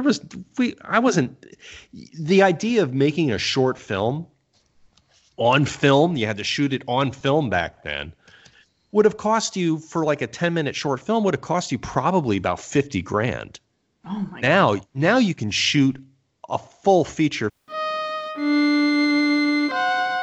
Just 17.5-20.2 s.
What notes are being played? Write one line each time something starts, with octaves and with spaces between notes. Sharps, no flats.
D#5
D4 C7
C5 F#5